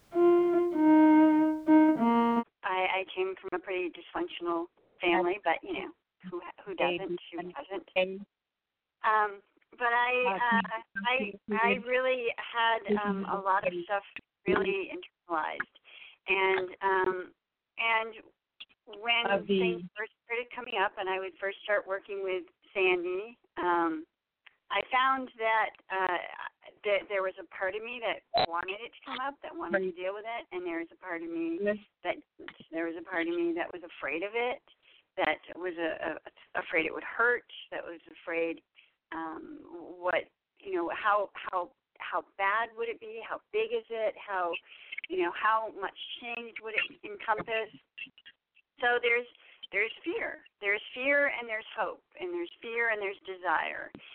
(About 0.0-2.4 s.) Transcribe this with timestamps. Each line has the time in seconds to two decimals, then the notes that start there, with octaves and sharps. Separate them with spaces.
0.14 F4
0.75 D#4
1.67 D#4
1.98 A#3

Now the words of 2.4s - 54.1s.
I I came from a pretty dysfunctional family, but you know, who who doesn't, who doesn't. Um but I uh I I really had um a lot of stuff really internalized. And um and when the- things first started coming up and I would first start working with Sandy, um I found that uh that there was a part of me that wanted it to come up, that wanted to deal with it, and there was a part of me that there was a part of me that was afraid of it, that was a, a afraid it would hurt, that was afraid um what you know how how how bad would it be, how big is it, how you know how much change would it encompass. So there's there's fear, there's fear and there's hope, and there's fear and there's desire,